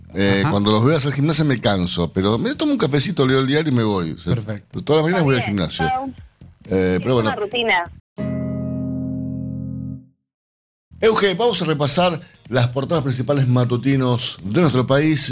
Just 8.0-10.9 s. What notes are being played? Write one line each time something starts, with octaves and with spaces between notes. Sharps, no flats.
F2 G#2 C3 G#3